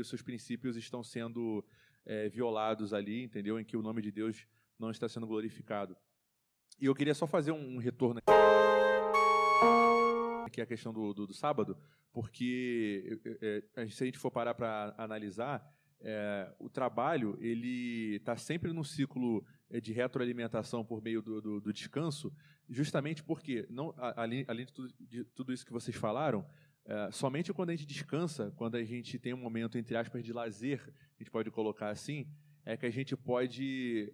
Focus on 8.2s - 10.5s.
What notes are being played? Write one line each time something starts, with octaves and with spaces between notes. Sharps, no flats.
G#3 A4 C5 A#5
C#6
A#3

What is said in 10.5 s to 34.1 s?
aqui à questão do, do, do sábado, porque é, se a gente for parar para analisar, é, o trabalho ele está sempre no ciclo de retroalimentação por meio do, do, do descanso, justamente porque, não, além, além de, tudo, de, tudo, isso que vocês falaram, é, somente quando a gente descansa, quando a gente tem um momento, entre aspas, de lazer, a gente pode colocar assim, é que a gente pode